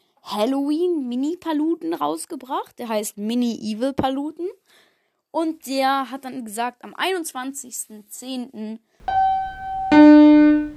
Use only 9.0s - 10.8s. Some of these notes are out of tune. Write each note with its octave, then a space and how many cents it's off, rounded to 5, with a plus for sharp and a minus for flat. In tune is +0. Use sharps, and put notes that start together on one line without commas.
G5 -40
D4 +35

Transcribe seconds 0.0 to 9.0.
Halloween-Mini-Paluten rausgebracht. Der heißt Mini-Evil-Paluten. Und der hat dann gesagt, am 21.10.